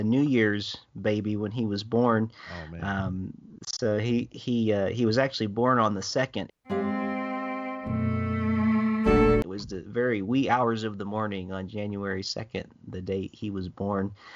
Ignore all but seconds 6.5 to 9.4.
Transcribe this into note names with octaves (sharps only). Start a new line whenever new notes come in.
G#3 C4 G4 F5
F#2 B2 A3
E1 A#1 A#3 D4 F#4 A4